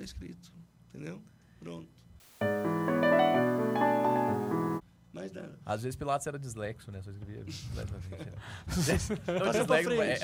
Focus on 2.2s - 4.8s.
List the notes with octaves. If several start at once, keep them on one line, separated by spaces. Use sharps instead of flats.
G#2 D5
E3
B3 C#5
D5
D4 E5
F#5
B2 D5
A3
G#5
D4 A5
B2 A5
G#5
G#2
E3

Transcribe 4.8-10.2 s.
Mais nada. Às vezes Pilatos era dislexo, né? Só escrevia né? Dislexo, frente.